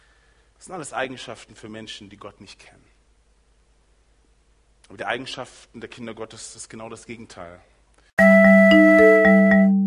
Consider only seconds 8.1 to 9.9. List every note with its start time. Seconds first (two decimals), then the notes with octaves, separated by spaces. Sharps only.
8.19 G3 E5
8.45 G3
8.71 D#4
8.99 A4
9.25 G3
9.52 G3